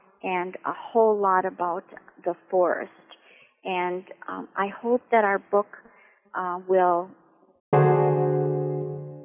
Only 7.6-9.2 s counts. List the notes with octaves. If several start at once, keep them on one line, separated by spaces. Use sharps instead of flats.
D3 D4 F#4 G#4 C5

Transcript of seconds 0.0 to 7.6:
and a whole lot about the forest. And um, I hope that our book uh, will